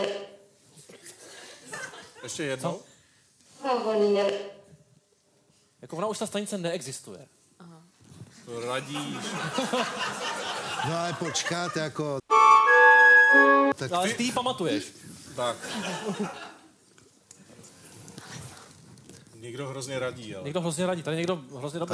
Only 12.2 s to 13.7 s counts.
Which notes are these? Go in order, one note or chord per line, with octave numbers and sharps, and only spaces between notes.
A4 C#6 D6
B4 A5 G#6
C#4 G#4